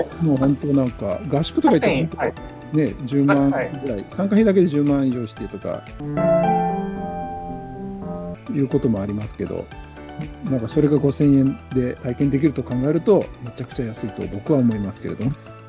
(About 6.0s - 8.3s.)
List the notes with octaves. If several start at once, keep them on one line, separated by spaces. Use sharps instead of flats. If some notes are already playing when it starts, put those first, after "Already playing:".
Already playing: D3
F3 E5
A3 G5
G3
F2
F2
C3
G3
F2